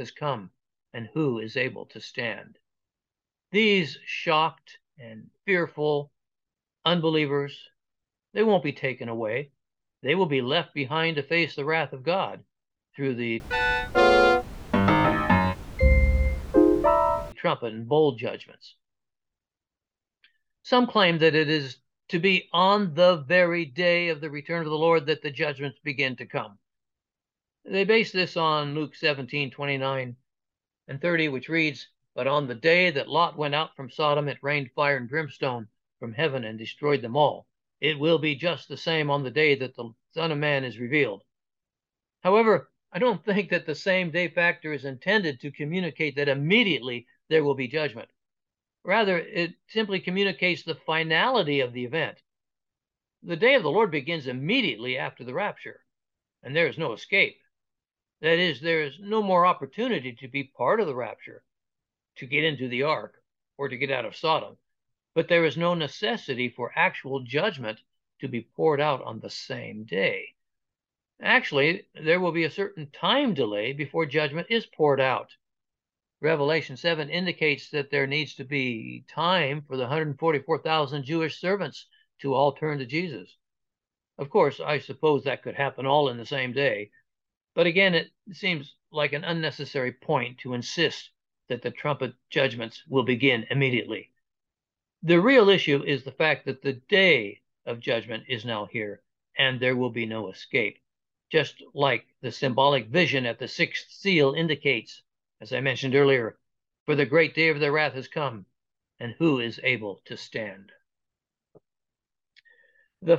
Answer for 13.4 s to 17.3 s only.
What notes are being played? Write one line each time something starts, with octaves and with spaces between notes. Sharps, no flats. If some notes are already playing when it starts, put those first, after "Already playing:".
B4 F#5 A5
A3 B3 F4 G#4 C#5
G2
G#1
A1
F#2
G#1 C#2 C5 C7
D#4 F4 G#4 C5
D5 E5 A#5 B5 E6